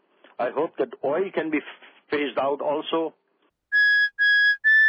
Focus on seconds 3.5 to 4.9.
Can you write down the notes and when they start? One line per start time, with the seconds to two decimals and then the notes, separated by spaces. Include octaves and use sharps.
3.73 G#6
4.19 G#6
4.65 A6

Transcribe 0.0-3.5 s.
I hope that oil can be phased out also.